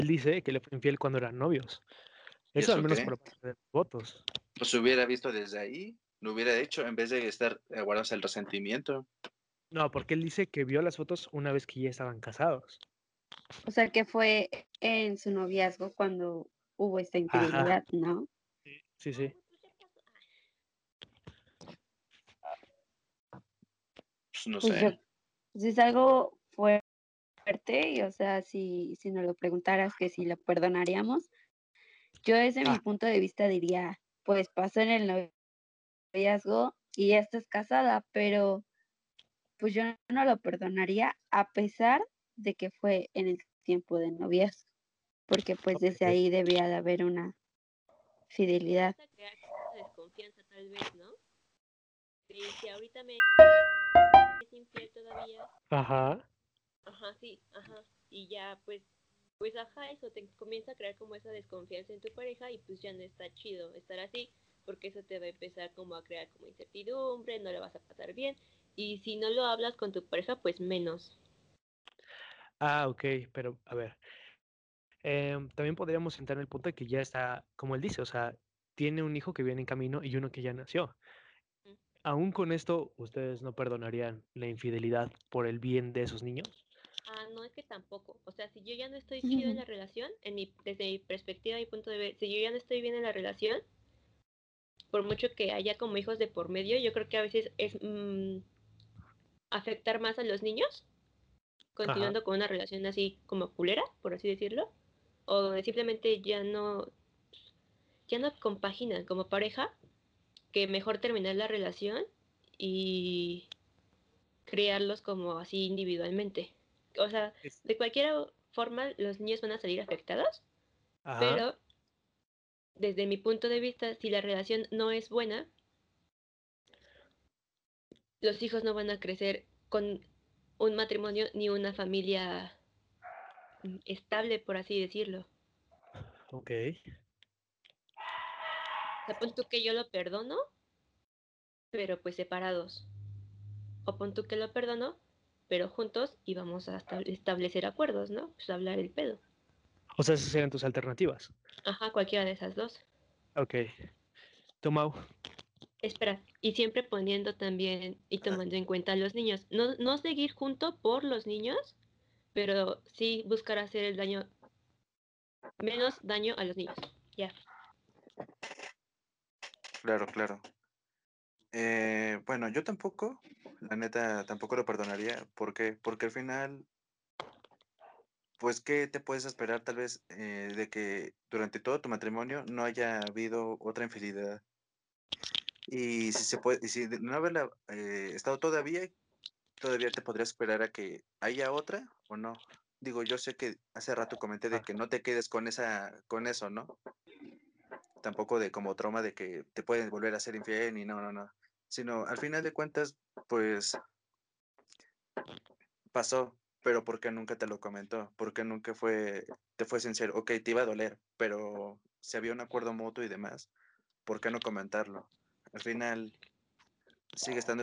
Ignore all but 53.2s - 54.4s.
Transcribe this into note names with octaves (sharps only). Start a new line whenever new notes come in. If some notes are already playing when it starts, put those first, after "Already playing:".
Already playing: D#6 G6 B6 F7
D#5
F5
G5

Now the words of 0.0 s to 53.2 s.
él dice que le fue infiel cuando eran novios. ¿Y Eso, eso al menos qué? por parte de los votos. Pues se hubiera visto desde ahí, lo hubiera hecho en vez de estar eh, guardándose el resentimiento. No, porque él dice que vio las fotos una vez que ya estaban casados. O sea, que fue en su noviazgo cuando hubo esta infidelidad, ¿no? Sí, sí. Pues no Pues sé. yo- pues es algo fuerte, y o sea, si, si nos lo preguntaras que si lo perdonaríamos, yo desde mi Ah. punto de vista diría, pues pasó en el noviazgo y ya estás casada, pero pues yo no lo perdonaría a pesar de que fue en el tiempo de noviazgo, porque pues desde ahí debía de haber una fidelidad. Desconfianza tal vez, ¿no? Si ahorita me